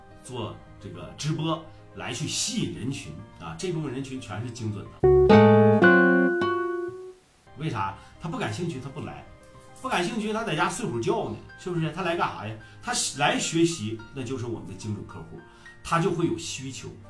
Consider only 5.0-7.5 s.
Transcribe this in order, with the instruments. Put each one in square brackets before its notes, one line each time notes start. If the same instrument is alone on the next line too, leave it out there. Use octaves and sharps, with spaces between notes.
[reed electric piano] C#2 F#4
[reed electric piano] A2 A4 [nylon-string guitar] G#3 A3 F#5
[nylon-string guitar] F#3 C4 [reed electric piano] F4 F#6
[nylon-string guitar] F#4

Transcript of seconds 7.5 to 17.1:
为啥？他不感兴趣，他不来；不感兴趣，他在家睡会儿觉呢，是不是？他来干啥呀？他来学习，那就是我们的精准客户，他就会有需求。